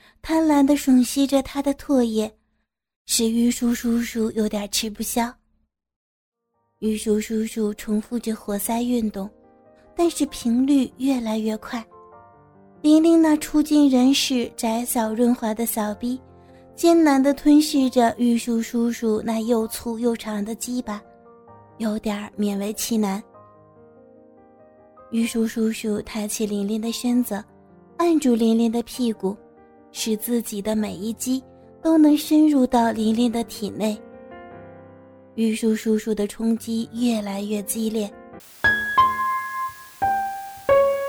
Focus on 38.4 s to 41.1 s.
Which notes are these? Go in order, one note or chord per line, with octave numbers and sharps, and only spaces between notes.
G#6
C6
G5
C#5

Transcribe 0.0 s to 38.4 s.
贪婪地吮吸着他的唾液，使玉树叔叔有点吃不消。玉树叔叔重复着活塞运动，但是频率越来越快。玲玲那初尽人事、窄小润滑的小臂，艰难地吞噬着玉树叔叔那又粗又长的鸡巴。有点勉为其难。玉树叔叔抬起琳琳的身子，按住琳琳的屁股，使自己的每一击都能深入到琳琳的体内。玉树叔叔的冲击越来越激烈，